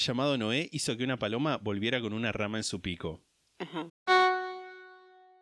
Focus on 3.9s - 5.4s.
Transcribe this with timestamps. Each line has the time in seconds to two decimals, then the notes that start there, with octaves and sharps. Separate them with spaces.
4.08 F#4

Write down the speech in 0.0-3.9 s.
llamado Noé hizo que una paloma volviera con una rama en su pico. Ajá.